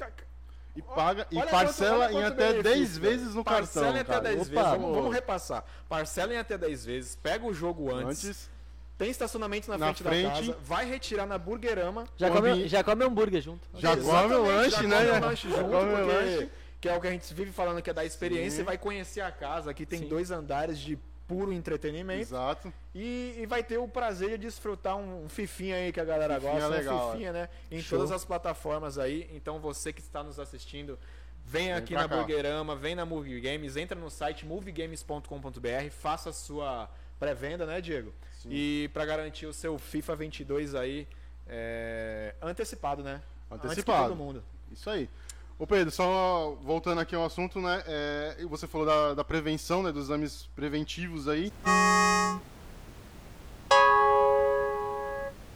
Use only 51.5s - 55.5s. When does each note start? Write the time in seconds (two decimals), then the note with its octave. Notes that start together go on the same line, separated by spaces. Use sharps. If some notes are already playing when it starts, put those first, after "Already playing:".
51.66 F#3 G#4 D#5 C#6
53.71 G#4 C#5 G#5 B5